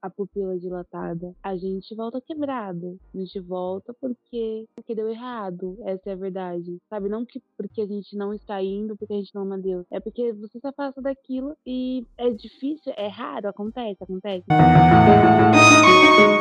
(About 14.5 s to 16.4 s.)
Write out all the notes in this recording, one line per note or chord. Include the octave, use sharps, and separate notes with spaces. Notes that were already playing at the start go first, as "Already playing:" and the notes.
Already playing: D#3 F#5
E2
E2
A2
G#3
A2
A2
D#4 D#6
D#4
F#3 C#6
D#4
G#3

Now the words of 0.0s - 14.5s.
a pupila dilatada. A gente volta quebrado. A gente volta porque, porque deu errado. Essa é a verdade. Sabe? Não que porque a gente não está indo, porque a gente não ama Deus. É porque você se afasta daquilo e é difícil, é raro, acontece, acontece,